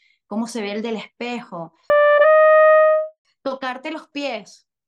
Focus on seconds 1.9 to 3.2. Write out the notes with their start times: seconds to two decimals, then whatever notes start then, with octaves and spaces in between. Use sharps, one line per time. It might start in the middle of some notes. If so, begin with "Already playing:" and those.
Already playing: D5
2.20 D5
2.25 D#5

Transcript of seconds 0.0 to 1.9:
cómo se ve el del espejo,